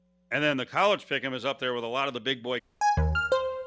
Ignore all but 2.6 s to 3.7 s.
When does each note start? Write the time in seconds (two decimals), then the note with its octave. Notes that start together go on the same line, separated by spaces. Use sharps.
2.81 G#5
2.97 D#2
3.15 F6
3.32 C5